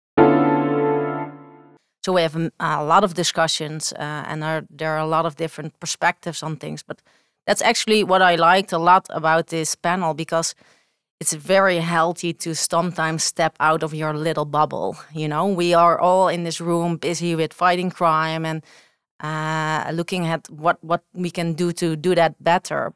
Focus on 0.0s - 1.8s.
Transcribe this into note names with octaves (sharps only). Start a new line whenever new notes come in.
D3 B3 C#4 E4 F4 A4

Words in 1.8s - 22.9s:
So we have a, a lot of discussions uh, and are, there are a lot of different perspectives on things. But that's actually what I liked a lot about this panel because it's very healthy to sometimes step out of your little bubble. You know, we are all in this room busy with fighting crime and uh, looking at what, what we can do to do that better.